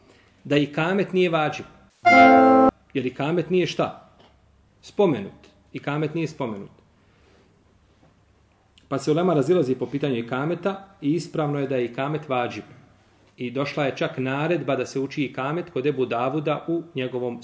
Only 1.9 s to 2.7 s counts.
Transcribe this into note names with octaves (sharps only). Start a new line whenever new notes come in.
A2 A3 C4 F5